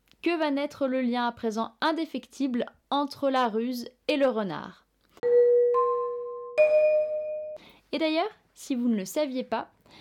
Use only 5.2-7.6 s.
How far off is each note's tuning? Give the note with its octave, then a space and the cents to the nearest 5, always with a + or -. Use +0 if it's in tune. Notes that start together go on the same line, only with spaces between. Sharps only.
B4 -35
C6 +5
D#5 -30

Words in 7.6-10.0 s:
Et d'ailleurs, si vous ne le saviez pas,